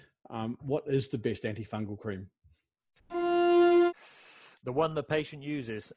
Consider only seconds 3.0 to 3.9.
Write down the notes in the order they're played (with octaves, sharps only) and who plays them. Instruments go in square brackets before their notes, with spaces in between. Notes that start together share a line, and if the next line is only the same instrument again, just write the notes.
[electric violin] F4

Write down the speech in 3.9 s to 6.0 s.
The one the patient uses.